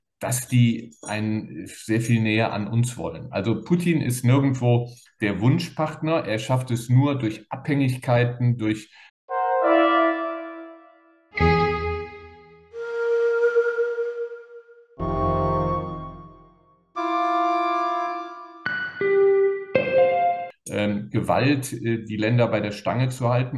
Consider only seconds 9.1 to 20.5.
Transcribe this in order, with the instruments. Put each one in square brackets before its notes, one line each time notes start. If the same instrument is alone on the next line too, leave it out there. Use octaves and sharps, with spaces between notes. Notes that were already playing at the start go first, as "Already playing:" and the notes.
[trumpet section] A#4 C5 F#5
[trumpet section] E4 [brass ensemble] D5 E5 F5
[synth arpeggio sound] E2 B6 [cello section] G#4
[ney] A#4
[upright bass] F1 A2 [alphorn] C3 [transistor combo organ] D#3 F3 [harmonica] C#6
[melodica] E4 F4 D6
[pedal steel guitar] F#6
G4
C5
F5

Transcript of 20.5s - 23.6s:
ähm, Gewalt, äh, die Länder bei der Stange zu halten.